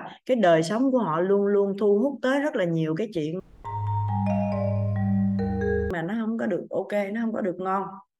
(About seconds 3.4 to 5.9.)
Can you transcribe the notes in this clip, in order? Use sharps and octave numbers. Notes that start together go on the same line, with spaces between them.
G#2 A#5
A#5
G3 G#5
D#5
F5
G#2 D5
G3
D#2 A#4
G#4